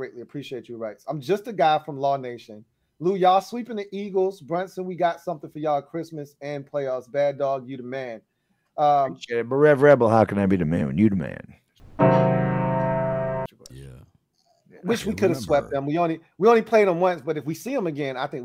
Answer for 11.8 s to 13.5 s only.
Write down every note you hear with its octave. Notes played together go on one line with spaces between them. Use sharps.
C3 D#3 F#3 C4 D#4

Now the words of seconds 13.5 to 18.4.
yeah. wish we could have swept them. We only we only played them once, but if we see them again, I think